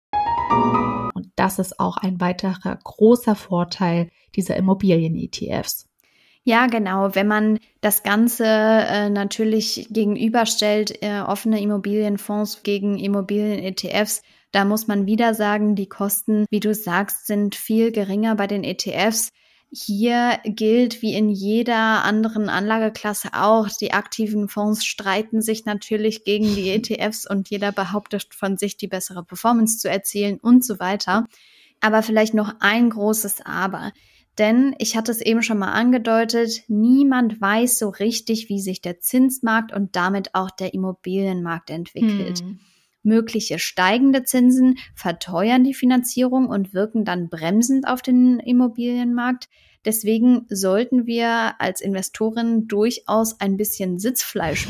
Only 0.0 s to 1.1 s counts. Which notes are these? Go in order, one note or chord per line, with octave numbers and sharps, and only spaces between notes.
G#5
A#5
B5
B1 A#2 G#3 B3 A#5 D6
B5 D#6